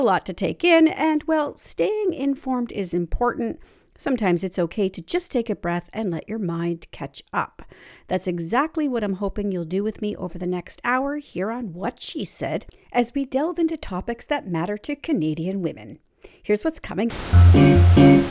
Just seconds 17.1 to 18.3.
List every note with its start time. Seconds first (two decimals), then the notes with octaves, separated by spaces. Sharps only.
17.33 F2
17.54 D3 G3 C#4 F4
17.75 F2
17.97 D3 G3 C#4 F4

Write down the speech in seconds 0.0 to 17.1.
lot to take in, and well, staying informed is important. Sometimes it's okay to just take a breath and let your mind catch up. That's exactly what I'm hoping you'll do with me over the next hour here on What She Said as we delve into topics that matter to Canadian women. Here's what's coming